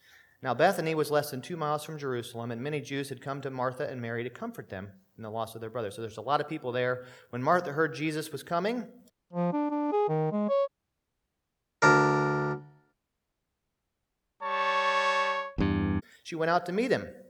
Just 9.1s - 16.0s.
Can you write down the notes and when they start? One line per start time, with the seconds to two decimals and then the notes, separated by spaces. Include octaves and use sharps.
9.33 F3
9.53 D4
9.71 D4
9.92 G#4
10.08 D#3
10.32 G#3
10.49 C#5
11.82 D2 D4 A#4
14.43 G3 C#5 A5 C#6
15.58 E2 G2